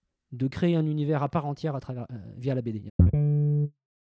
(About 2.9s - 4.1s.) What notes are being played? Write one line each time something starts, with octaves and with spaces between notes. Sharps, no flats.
F2
G2
D3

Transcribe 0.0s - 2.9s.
de créer un univers à part entière à travers, euh, via la BD.